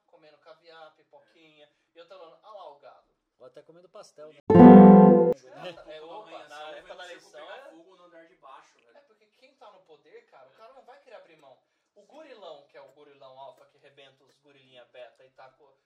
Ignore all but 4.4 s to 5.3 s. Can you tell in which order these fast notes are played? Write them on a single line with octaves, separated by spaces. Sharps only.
A4 F3 B3 G3